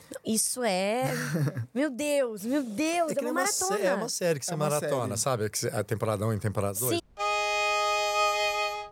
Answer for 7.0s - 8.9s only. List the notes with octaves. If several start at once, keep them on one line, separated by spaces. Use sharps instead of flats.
G#4 D#5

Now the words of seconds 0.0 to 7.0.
Isso é. meu Deus, meu Deus, é, que uma nem maratona. sé- É uma série que você É uma maratona, série. sabe? A temporada 1 e temporada 2.